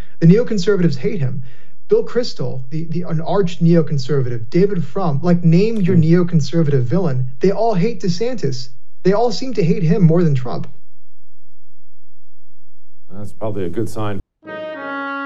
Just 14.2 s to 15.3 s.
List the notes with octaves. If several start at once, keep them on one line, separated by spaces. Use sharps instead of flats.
A1 G#2 F#3 D#4
G#1 G#2 D#3 C#4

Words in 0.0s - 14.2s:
The neoconservatives hate him. Bill Kristol, the, the an arch neoconservative, David Frum, like name your neoconservative villain. They all hate DeSantis. They all seem to hate him more than Trump. That's probably a good sign.